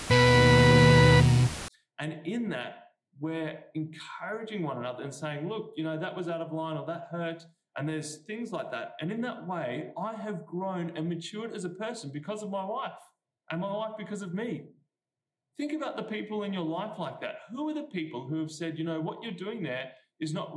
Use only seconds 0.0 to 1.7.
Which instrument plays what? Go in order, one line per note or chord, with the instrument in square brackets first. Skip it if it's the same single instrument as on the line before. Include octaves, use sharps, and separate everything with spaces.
[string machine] D#2 A#5 [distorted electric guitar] B2 [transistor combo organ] B4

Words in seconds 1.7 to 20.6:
And in that, we're encouraging one another and saying, look, you know, that was out of line or that hurt. And there's things like that. And in that way, I have grown and matured as a person because of my wife and my wife because of me. Think about the people in your life like that. Who are the people who have said, you know, what you're doing there is not